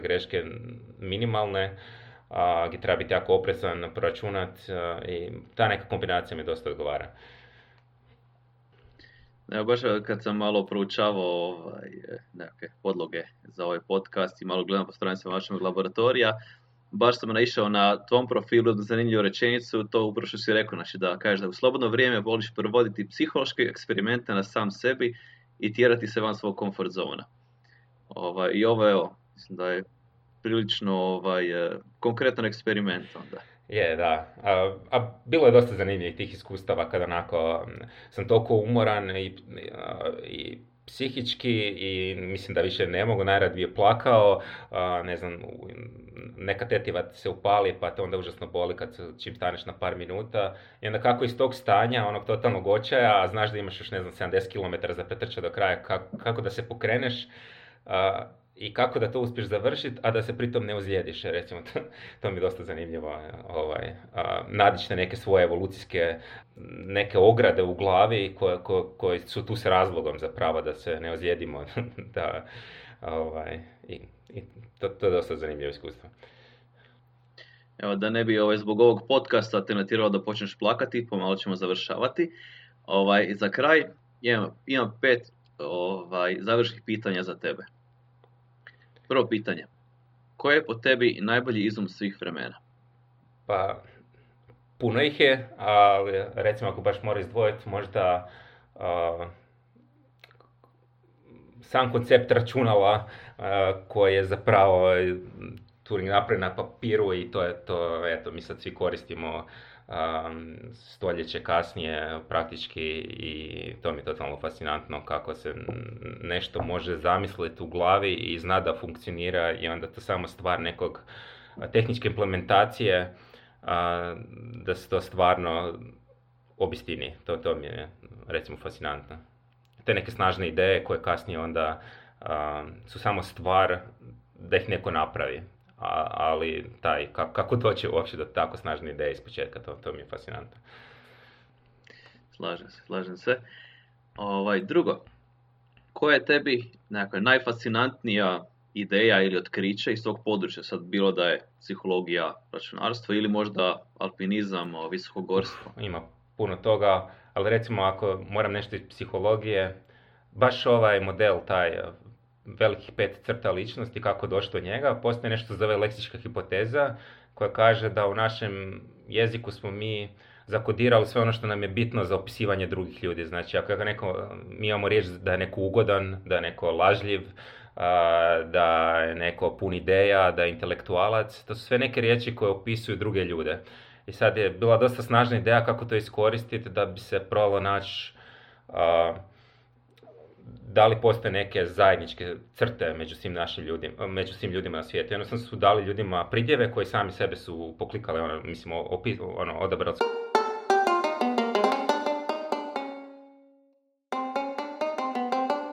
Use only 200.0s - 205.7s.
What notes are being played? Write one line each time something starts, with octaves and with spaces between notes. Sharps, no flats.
A#4
A4
G4
F4
D#4
B3
A#3
G#3
C4
C#4
D4
D4
D#4
D4
C#4
C4
C#4
D4
D#4
C4
B3
C4
D4